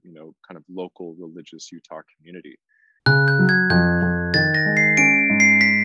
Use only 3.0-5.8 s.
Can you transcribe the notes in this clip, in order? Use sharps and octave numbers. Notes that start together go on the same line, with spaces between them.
C#3 F#6
G6
F#3
G#6
F2 G6
F2
D#3 A6
A#6
G#3
C7
C#4 D7
G#2
C7
B6